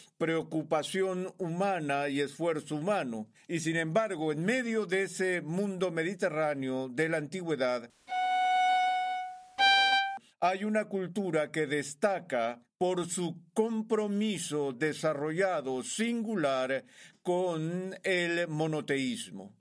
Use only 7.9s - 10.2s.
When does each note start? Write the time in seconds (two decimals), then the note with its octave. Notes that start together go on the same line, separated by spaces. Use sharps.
8.10 F#5
9.59 G5